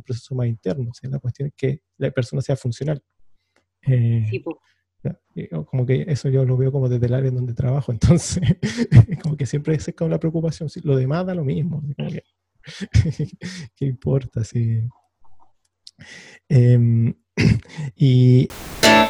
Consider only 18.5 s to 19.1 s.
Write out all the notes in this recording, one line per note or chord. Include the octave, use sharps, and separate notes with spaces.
A2 E3 A3 D4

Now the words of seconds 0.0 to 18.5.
un proceso más interno, o sea, la cuestión es que la persona sea funcional. Eh, sí, pues. Como que eso yo lo veo como desde el área en donde trabajo, entonces, como que siempre es como la preocupación, lo demás da lo mismo, ¿qué importa? Si, Em, y